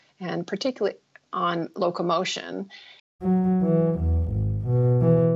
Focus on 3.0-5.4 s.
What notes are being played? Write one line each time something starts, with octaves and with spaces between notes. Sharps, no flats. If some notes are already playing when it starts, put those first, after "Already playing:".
F#3
E3
E2
G#1
B2
E3